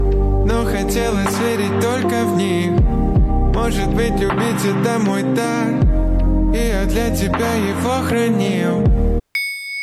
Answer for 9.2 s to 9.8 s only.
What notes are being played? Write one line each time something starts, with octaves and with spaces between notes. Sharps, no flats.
C#7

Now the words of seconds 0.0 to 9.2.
Но хотелось верить только в них Может быть любить это мой дар И я для тебя его хранил.